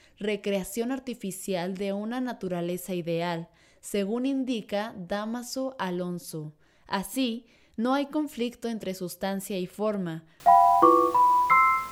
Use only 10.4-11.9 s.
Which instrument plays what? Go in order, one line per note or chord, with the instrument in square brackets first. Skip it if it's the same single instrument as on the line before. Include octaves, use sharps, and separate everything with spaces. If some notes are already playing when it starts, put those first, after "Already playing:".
[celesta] F5 G5 B5
E4 F4 B4 C#6 D6
B5
C6 E6 C7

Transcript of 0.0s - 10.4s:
recreación artificial de una naturaleza ideal, según indica Damaso Alonso. Así, no hay conflicto entre sustancia y forma,